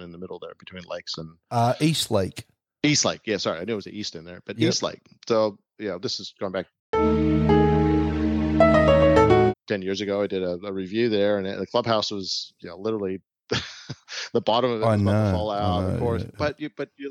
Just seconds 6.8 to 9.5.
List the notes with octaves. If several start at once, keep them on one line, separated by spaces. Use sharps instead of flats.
D#2 D#3 A3 D#4 A4
G#4
E5
D#5
C#5
C#5
A2 G#3 D#4 A4
F#4